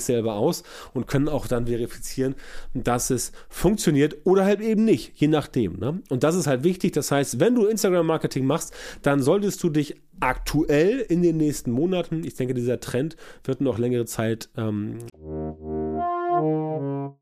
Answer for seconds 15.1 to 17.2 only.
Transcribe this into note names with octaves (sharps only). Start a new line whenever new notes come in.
D#2
D#2
F4
D#3
C#3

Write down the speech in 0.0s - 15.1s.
selber aus und können auch dann verifizieren, dass es funktioniert oder halt eben nicht, je nachdem. Ne? Und das ist halt wichtig. Das heißt, wenn du Instagram-Marketing machst, dann solltest du dich aktuell in den nächsten Monaten, ich denke, dieser Trend wird noch längere Zeit ähm,